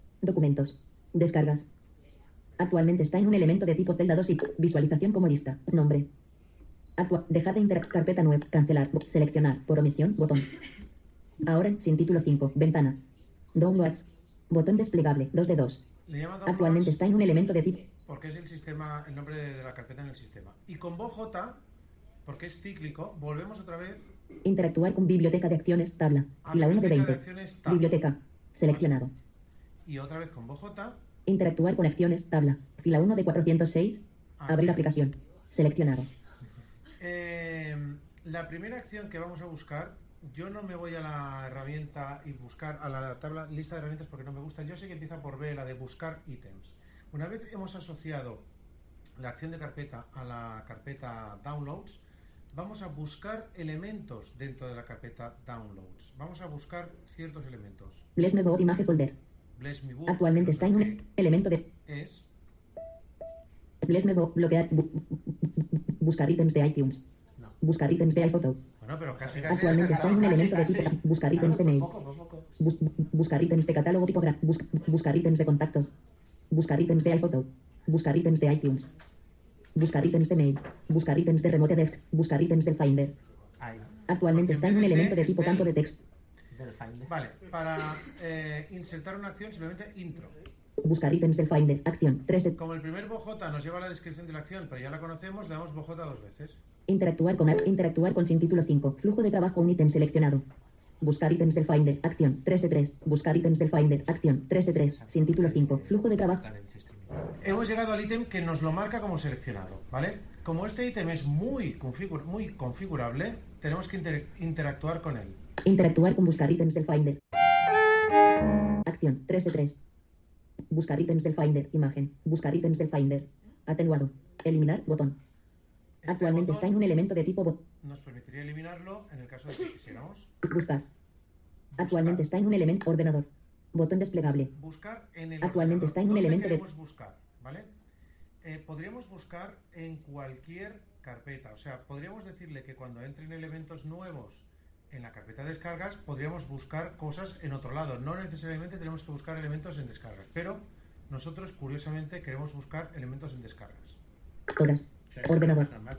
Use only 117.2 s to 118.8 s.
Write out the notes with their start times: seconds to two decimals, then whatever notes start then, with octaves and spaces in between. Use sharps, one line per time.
117.35 F5 G5
117.71 A4
118.10 D#4 G#4
118.41 D2 G#3